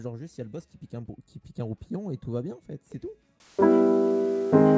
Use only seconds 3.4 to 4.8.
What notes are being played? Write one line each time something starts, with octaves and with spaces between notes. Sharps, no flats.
G3 B3 E4
D#3 G#3 C4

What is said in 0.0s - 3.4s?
Genre, juste il y a le boss qui pique, un, qui pique un roupillon et tout va bien en fait. C'est tout.